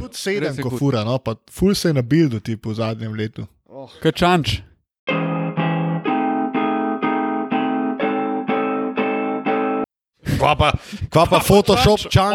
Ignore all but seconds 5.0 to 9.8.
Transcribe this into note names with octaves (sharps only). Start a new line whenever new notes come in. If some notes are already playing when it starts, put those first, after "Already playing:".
E3 G#3 C#4 G#4 C5
E3 G#3 C#4 G#4 C5
A3 C4 D#4 G#4
A3 C4 D#4 G#4
A3 C4 D#4 G#4
A3 C4 D#4 G#4
G#3 C4 D#4 A4 C#5
G#3 C4 D#4 A4 C#5
G#3 C4 D#4 A4 C#5
G#3 C4 D#4 A4 C#5